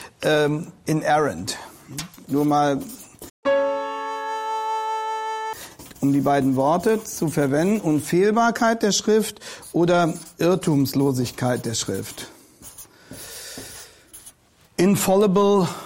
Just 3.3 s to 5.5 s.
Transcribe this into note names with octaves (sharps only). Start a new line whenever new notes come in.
C#4 A4 C#5